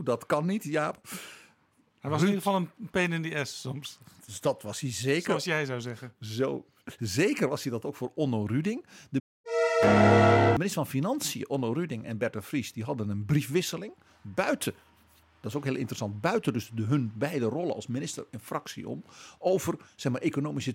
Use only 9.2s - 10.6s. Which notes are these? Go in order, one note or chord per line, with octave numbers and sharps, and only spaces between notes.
A#4 E5
C#2 G#2 B3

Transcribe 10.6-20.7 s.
minister van Financiën, Onno Ruding en Bert de Vries, die hadden een briefwisseling buiten dat is ook heel interessant, buiten dus de, hun beide rollen als minister en fractie om, over zeg maar, economische